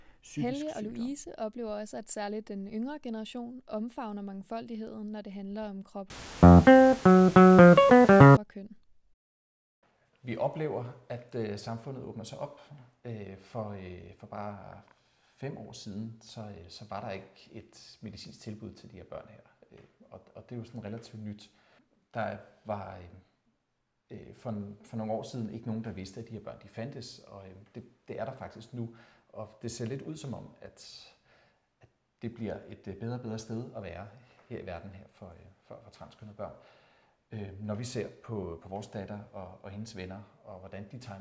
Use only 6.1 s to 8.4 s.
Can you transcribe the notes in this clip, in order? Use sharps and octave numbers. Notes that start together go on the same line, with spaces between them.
F2
C4
F#3
F#3
F3
C#5
B3
G3
C#3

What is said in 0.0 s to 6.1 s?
psykisk Helge og sygdom. Louise oplever også, at særligt den yngre generation omfavner mangfoldigheden, når det handler om krop